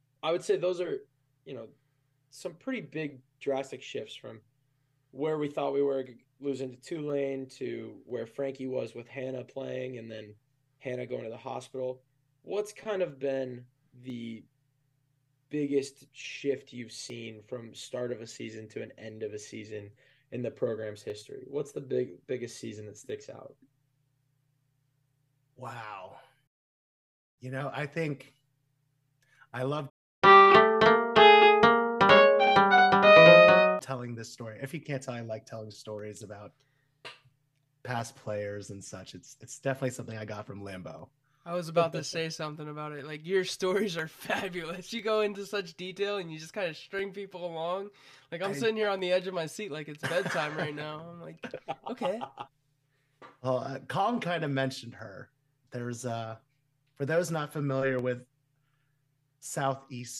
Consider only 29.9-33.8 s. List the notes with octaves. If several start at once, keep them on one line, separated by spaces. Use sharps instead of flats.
G3 G4
A3
A3 A#3
A3 G#4
A#3
G3
G#3 C#5
G5
G3
F#5
G3
G#3 D#5
E3
F3
F#3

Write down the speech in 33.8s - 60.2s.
telling this story. If you can't tell, I like telling stories about past players and such. It's it's definitely something I got from Lambo. I was about to say something about it. Like your stories are fabulous. You go into such detail and you just kind of string people along. Like I'm I, sitting here on the edge of my seat, like it's bedtime right now. I'm like, okay. Well, uh, Colin kind of mentioned her. There's uh, for those not familiar with Southeast